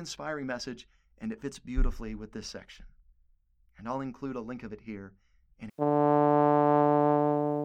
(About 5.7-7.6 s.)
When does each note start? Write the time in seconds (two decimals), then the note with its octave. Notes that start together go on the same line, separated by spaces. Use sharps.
5.80 D3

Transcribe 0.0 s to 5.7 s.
inspiring message and it fits beautifully with this section. And I'll include a link of it here and